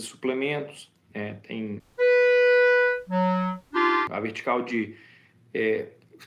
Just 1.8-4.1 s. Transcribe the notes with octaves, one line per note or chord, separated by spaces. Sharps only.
B4
F#3
D4 D#4 F4 G4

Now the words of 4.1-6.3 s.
a vertical de... É, você